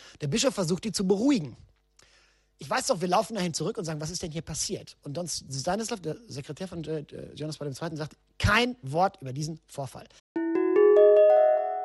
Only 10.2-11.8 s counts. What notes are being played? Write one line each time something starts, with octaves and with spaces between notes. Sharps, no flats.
E4
F#4
G#4
D#5
D#5
F#5
E5
F#5